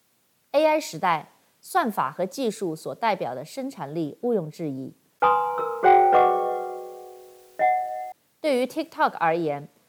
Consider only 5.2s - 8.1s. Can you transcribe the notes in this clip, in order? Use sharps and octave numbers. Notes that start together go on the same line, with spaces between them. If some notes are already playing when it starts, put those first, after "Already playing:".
B4 G#5 A#5 C6 D#6
A#4 E6
F#4 G#4 C5 D5 F#5 G5
B4 D5 D#5 F#5 C#6 D6
D#5 F#5